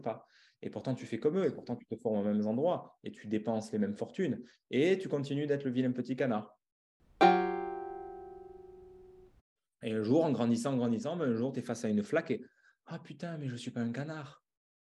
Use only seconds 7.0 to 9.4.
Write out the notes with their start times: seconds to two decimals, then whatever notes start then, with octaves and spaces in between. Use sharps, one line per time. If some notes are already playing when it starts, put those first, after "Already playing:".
7.21 F#3 F4 G4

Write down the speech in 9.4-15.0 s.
Et un jour, en grandissant, en grandissant, ben, un jour, tu es face à une flaque et Ah putain, mais je suis pas un canard.